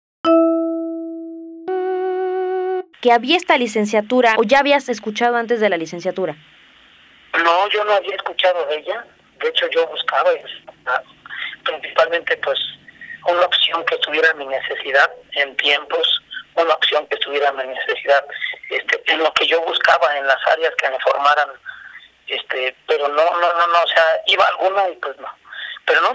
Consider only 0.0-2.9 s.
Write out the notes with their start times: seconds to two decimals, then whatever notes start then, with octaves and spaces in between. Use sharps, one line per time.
0.25 E4 E5
1.68 F#4